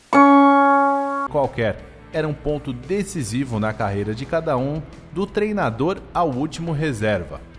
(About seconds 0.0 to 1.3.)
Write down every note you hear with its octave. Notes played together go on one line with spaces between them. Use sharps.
C#4 C#6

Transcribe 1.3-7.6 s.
qualquer, era um ponto decisivo na carreira de cada um, do treinador ao último reserva.